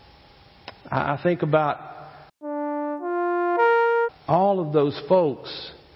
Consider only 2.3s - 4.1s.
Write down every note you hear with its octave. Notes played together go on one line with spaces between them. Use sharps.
D4
F4
A#4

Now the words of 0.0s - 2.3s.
I think about